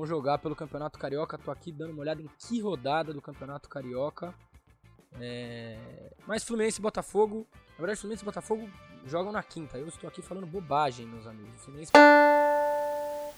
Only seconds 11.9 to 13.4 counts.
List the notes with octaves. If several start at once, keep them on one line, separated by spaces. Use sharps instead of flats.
D4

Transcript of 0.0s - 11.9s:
jogar pelo Campeonato Carioca. Tô aqui dando uma olhada em que rodada do Campeonato Carioca. É, mas Fluminense e Botafogo, na verdade Fluminense e Botafogo jogam na quinta. Eu estou aqui falando bobagem, meus amigos. O Fluminense